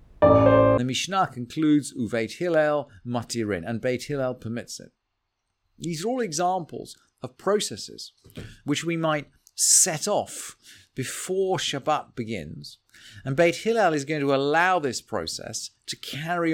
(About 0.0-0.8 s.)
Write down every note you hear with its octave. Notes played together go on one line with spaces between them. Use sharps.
A1 D5
C5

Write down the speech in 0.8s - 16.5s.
the Mishnah concludes Uveit Hillel Matirin, and Beit Hillel permits it. These are all examples of processes which we might set off before Shabbat begins. And Beit Hillel is going to allow this process to carry